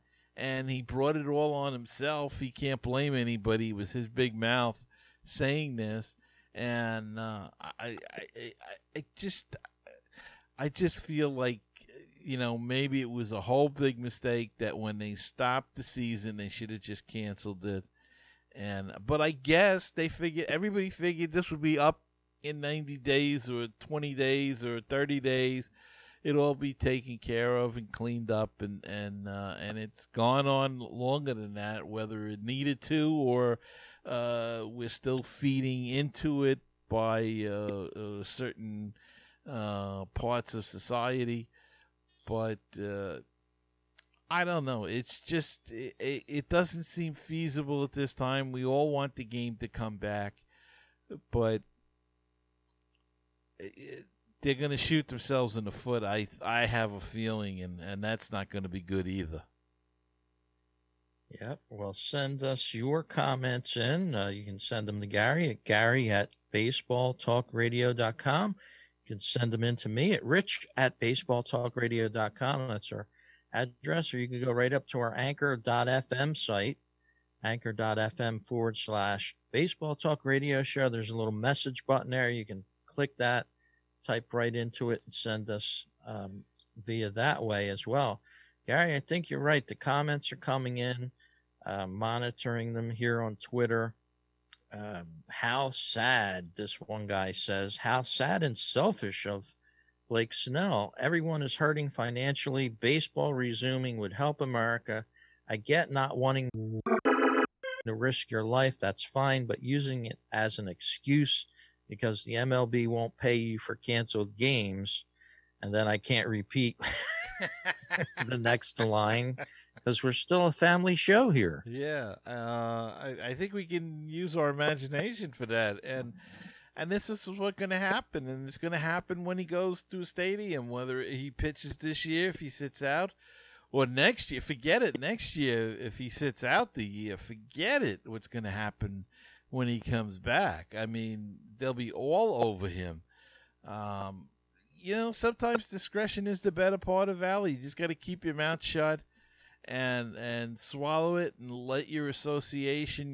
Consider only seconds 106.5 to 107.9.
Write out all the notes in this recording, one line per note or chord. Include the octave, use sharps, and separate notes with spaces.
A2
A3 A#3 F#4 G4
C4 C#4 E4 G#4 A4 B4
C5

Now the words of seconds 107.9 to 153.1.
to risk your life. That's fine, but using it as an excuse because the MLB won't pay you for canceled games. And then I can't repeat the next line because we're still a family show here. Yeah, uh, I, I, think we can use our imagination for that, and and this is what's going to happen, and it's going to happen when he goes to a stadium, whether he pitches this year if he sits out, or next year. Forget it. Next year, if he sits out the year, forget it. What's going to happen when he comes back? I mean, they'll be all over him. Um, you know, sometimes discretion is the better part of valor. You just got to keep your mouth shut and and swallow it and let your association,